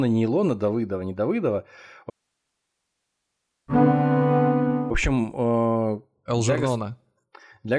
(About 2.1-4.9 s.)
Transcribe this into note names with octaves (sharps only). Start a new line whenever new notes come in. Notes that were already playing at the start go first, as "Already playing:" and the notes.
D3 B3 C4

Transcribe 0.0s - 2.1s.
не Илона, Давыдова не Давыдова. В